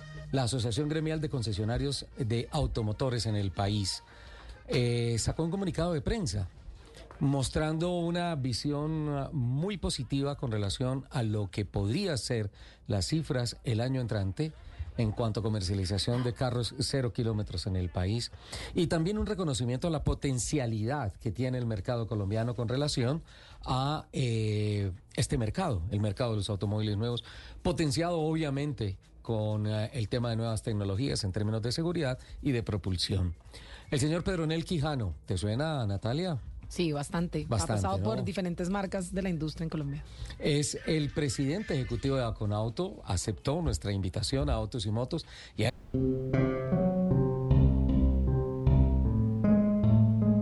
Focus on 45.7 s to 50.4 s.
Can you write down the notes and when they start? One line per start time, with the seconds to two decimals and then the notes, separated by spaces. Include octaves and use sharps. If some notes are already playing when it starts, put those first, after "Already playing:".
45.94 C3
46.33 C3
46.72 F#3
47.11 C3
47.50 C2
47.89 C2
48.27 C3
48.66 C2
49.05 A2
49.44 G#3
49.83 A2
50.22 G#3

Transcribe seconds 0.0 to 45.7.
la Asociación Gremial de Concesionarios de Automotores en el país, eh, sacó un comunicado de prensa mostrando una visión ah, muy positiva con relación a lo que podría ser las cifras el año entrante en cuanto a comercialización de carros cero kilómetros en el país y también un reconocimiento a la potencialidad que tiene el mercado colombiano con relación a eh, este mercado, el mercado de los automóviles nuevos, potenciado obviamente con eh, el tema de nuevas tecnologías en términos de seguridad y de propulsión. El señor Pedronel Quijano, ¿te suena, Natalia? Sí, bastante. Bastante, ha pasado ¿no? por diferentes marcas de la industria en Colombia. Es el presidente ejecutivo de Aconauto, aceptó nuestra invitación a Autos y Motos y a